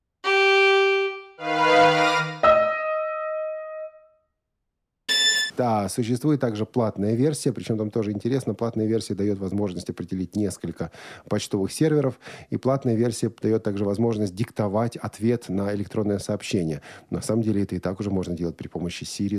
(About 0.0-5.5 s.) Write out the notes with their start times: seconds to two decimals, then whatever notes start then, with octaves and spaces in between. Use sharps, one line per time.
0.24 G4
1.38 D#3 B4 F5
1.88 D6 F6 A#6 D#7
2.43 D#5 E6
5.09 A6